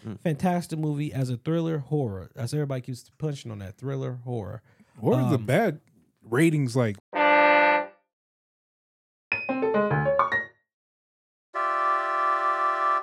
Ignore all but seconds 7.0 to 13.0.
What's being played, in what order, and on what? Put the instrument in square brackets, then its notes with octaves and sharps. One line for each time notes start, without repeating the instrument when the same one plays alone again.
[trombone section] G2 F3 D4
[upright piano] D#7
C4
A4
G#3
D2
C#5
C#6
A#6
[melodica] F4 G4 D5 E5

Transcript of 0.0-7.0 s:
Mm. Fantastic movie as a thriller horror. That's everybody keeps punching on that thriller horror. What are the bad ratings like?